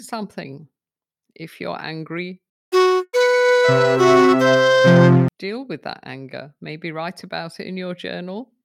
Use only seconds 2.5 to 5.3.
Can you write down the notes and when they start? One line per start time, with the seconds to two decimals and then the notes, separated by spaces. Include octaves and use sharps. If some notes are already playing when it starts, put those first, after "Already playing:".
2.73 F#4
3.14 B4 C#7
3.64 C3 E5
3.98 F#4
4.40 C5
4.84 C3 F3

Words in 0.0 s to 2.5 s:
something. If you're angry,